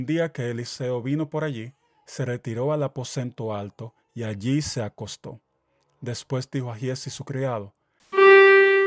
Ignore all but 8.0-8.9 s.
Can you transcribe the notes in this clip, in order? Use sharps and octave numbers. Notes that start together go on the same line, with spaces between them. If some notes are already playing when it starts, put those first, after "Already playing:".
G4